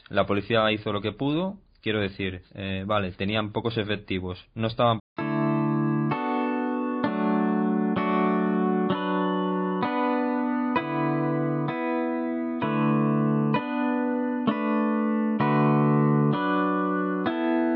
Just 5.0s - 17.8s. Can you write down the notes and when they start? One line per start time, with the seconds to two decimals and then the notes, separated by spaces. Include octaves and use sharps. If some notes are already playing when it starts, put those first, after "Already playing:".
5.18 D3 A3 E4 A4
6.11 B3 D4 F#4 A4
7.04 F#3 A3 D4
7.96 F#3 A3 D4 F#4
8.90 F#3 D4 B4
9.83 B3 D4 B4
10.76 D3 B3 E4 B4
11.68 B3 E4 B4
12.62 D3 A3 E4 B4
13.54 B3 D4 B4
14.47 A3 D4 B4
15.40 D3 A3 F#4 B4
16.33 F#3 D4 B4
17.26 B3 E4 A4